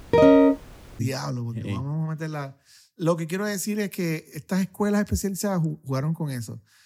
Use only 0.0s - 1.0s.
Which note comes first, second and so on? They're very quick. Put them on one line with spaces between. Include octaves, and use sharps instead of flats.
A#4 D#5 C#4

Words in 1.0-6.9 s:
Diablo, porque vamos a meterla. Lo que quiero decir es que estas escuelas especializadas jugaron con eso.